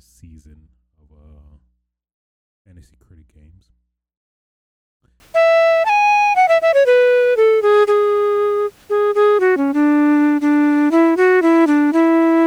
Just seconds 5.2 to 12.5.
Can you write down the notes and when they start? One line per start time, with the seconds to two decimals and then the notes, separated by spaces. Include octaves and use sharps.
5.34 E5
5.85 A5
5.89 G#5
6.36 F#5
6.48 E5
6.62 E5
6.74 C#5
6.86 B4
7.37 A4
7.62 G#4
7.88 G#4
8.90 G#4
9.15 G#4
9.40 F#4
9.57 C#4
9.74 D4
10.41 D4
10.91 E4
11.17 F#4
11.42 E4
11.67 D4
11.93 E4